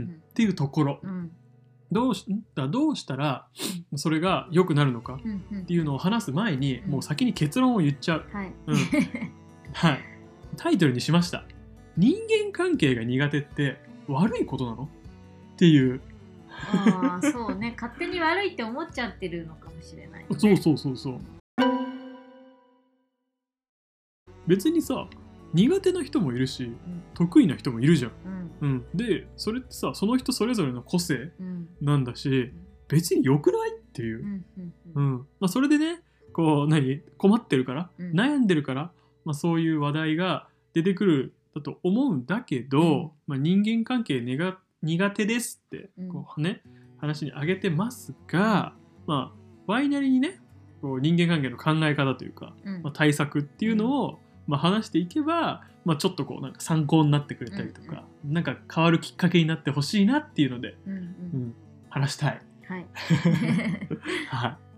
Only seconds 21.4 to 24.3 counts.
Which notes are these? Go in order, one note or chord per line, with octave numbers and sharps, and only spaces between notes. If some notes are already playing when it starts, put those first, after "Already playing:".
B3 C4 B4 C5 B5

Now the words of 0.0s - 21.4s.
んていうところ。うん。どうしんだどうしたらそれが良くなるのかうんうん。っていうのを話す前にうん。もう先に結論を言っちゃう、はい。うん。はい、タイトルにしました。人間関係が苦手って悪いことなの？っていう。ああそうね。勝手に悪いって思っちゃってるのかもしれない、ね、そうそうそうそう。